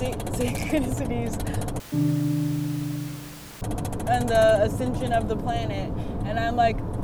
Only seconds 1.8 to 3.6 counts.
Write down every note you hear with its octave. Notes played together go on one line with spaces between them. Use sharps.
C3 D#3 G3 D4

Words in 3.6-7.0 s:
and the ascension of the planet, and I'm like,